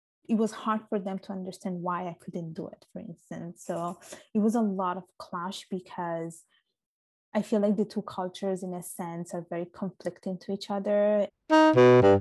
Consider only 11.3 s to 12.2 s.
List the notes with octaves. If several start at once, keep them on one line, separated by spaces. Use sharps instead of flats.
D#4
B2
G2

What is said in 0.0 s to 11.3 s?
it was hard for them to understand why i couldn't do it for instance. So it was a lot of clash because I feel like the two cultures, in a sense, are very conflicting to each other.